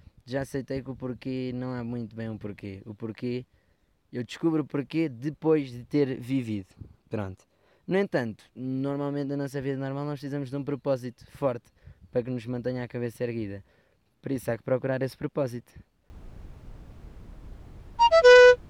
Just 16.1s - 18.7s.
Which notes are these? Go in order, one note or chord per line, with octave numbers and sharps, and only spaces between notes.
A#5
E5
B4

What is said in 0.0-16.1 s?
já aceitei que o porquê não há muito bem um porquê. O porquê, eu descubro o porquê depois de ter vivido. Pronto. No entanto, normalmente na nossa vida normal nós precisamos de um propósito forte para que nos mantenha a cabeça erguida. Por isso há que procurar esse propósito.